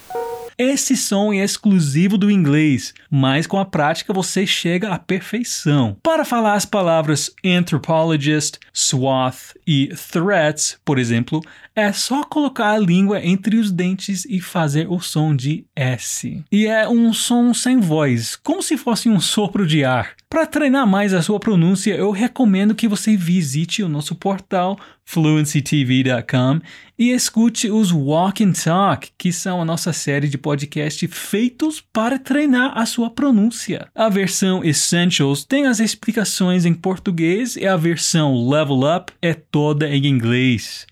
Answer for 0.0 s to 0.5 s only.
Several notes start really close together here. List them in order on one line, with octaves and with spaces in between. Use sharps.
F#5 A#4 B4